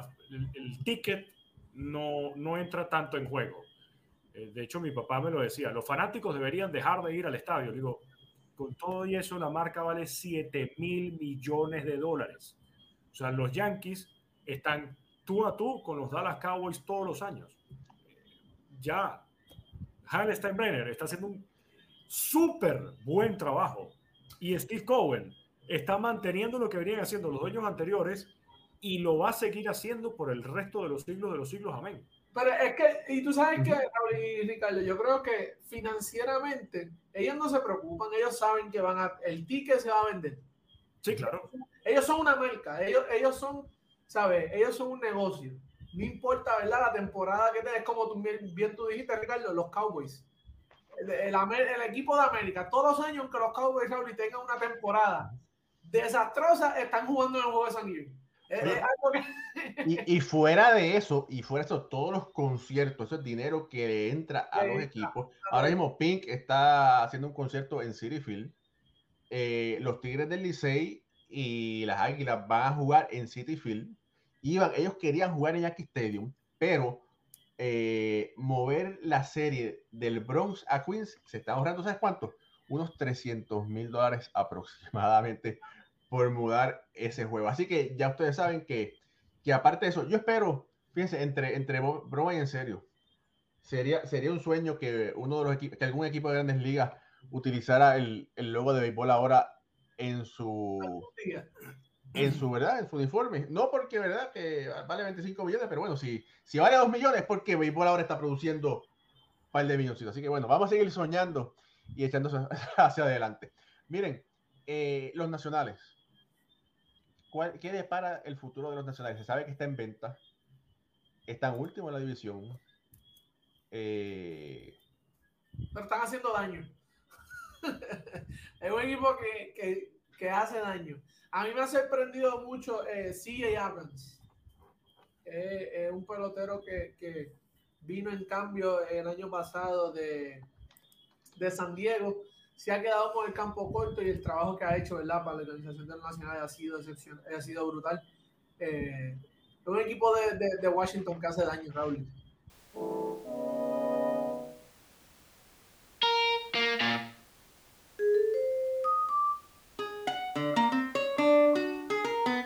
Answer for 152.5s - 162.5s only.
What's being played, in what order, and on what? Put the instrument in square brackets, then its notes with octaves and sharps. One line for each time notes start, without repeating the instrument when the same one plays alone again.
[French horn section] F2 A2 E3 G3 A4
D#2 C#3 B3 C#4 B4 D#5
[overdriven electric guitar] A#4
A#3
A#2
[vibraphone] G#4
A4
C5
D#6
D6
[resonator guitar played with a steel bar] G#4
F#5
D3
A#3
C4
C#5
D4
F#4
G#4
A#4
B3